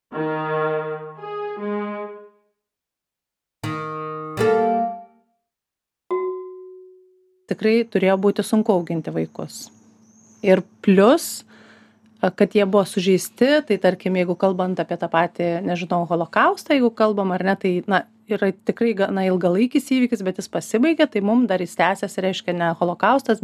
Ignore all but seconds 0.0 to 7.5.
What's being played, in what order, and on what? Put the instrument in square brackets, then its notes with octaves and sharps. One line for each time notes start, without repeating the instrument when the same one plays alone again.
[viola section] D#3
G#4
G#3
[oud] D#3
G3 A#3 A4
[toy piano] F#4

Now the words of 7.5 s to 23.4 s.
tikrai turėjo būti sunku auginti vaikus. Ir plius kad jie buvo sužeisti tai tarkim jeigu kalbant apie tą patį nežinau holokaustą jeigu kalbam ar ne tai na yra tikrai gana ilgalaikis įvykis bet jis pasibaigė tai mum dar jis tęsiasi reiškia ne holokaustas